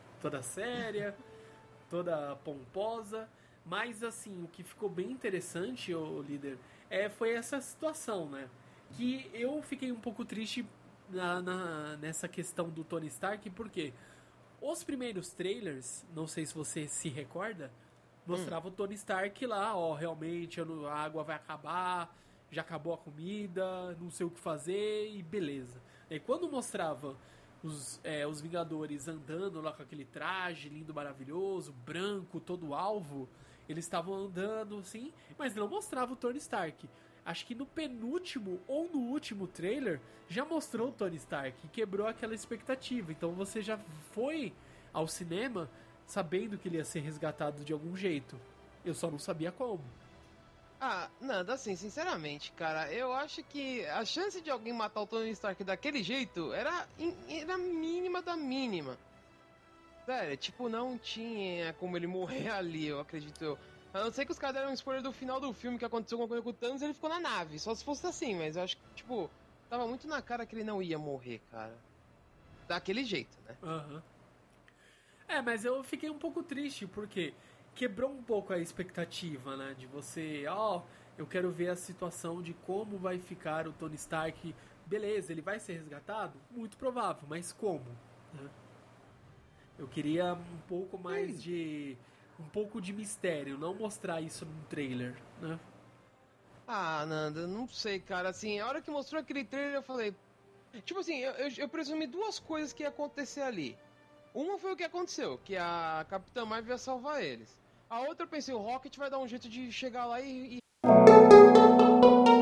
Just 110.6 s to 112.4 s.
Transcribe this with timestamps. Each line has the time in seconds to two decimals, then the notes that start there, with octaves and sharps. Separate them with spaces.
110.84 B2 F#3 A3
111.07 A4
111.31 G#4
111.55 A4
111.79 A4
112.03 B4
112.26 A#4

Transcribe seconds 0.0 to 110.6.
Toda séria, toda pomposa. Mas assim, o que ficou bem interessante, o líder, é, foi essa situação, né? Que eu fiquei um pouco triste na, na- nessa questão do Tony Stark, porque os primeiros trailers, não sei se você se recorda, mostrava o Tony Stark lá, ó, realmente a água vai acabar, já acabou a comida, não sei o que fazer e beleza. E quando mostrava os, é, os Vingadores andando lá com aquele traje lindo, maravilhoso, branco, todo alvo, eles estavam andando assim, mas não mostrava o Tony Stark. Acho que no penúltimo ou no último trailer já mostrou o Tony Stark e quebrou aquela expectativa. Então você já foi ao cinema sabendo que ele ia ser resgatado de algum jeito. Eu só não sabia como. Ah, Nanda, assim, sinceramente, cara, eu acho que a chance de alguém matar o Tony Stark daquele jeito era, era mínima da mínima. Sério, tipo, não tinha como ele morrer ali, eu acredito eu. A não ser que os caras deram um spoiler do final do filme que aconteceu alguma coisa com o Thanos e ele ficou na nave. Só se fosse assim, mas eu acho que, tipo, tava muito na cara que ele não ia morrer, cara. Daquele jeito, né? Aham. É, mas eu fiquei um pouco triste porque quebrou um pouco a expectativa, né? De você, ó, eu quero ver a situação de como vai ficar o Tony Stark. Beleza, ele vai ser resgatado? Muito provável, mas como? né? Eu queria um pouco mais Sim. de. um pouco de mistério, não mostrar isso num trailer, né? Ah, Nanda, não sei, cara. Assim, a hora que mostrou aquele trailer, eu falei. Tipo assim, eu, eu, eu presumi duas coisas que ia acontecer ali. Uma foi o que aconteceu, que a Capitã Marvel ia salvar eles. A outra eu pensei, o Rocket vai dar um jeito de chegar lá e, e